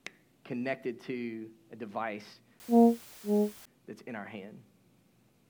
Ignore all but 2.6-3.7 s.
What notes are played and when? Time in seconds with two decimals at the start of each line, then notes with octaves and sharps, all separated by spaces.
2.71 A#3
3.26 G#3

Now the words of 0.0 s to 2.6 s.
connected to a device